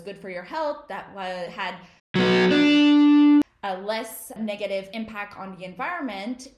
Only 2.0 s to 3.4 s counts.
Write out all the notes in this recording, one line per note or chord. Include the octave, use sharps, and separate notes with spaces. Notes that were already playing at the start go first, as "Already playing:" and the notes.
F#3 B3
D4